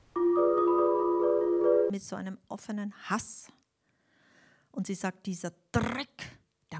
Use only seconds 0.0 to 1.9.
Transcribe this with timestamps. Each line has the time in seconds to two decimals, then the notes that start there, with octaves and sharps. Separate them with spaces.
0.16 F4 D6
0.36 G#4 B4 D5 D#6
0.57 F4 D#6
0.68 B5
0.78 G#4 B4 D5 D6
0.99 F4
1.20 G#4 B4 D5
1.41 F4
1.61 G#4 B4 D5